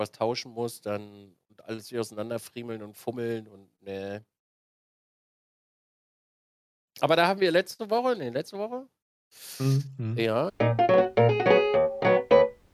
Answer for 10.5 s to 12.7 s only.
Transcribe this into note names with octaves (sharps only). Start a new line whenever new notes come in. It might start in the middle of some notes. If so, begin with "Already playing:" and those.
A#2 D#4
F4
F#3 B3
F#4
A#2 A#4
G#4
F#4
F#3 B3 G#4
D#2
D#3 F#3 B3
D#2 B4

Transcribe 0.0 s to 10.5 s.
was tauschen musst, dann alles wieder auseinanderfriemeln und fummeln und ne. Aber da haben wir letzte Woche, nee, letzte Woche? Mhm. Ja,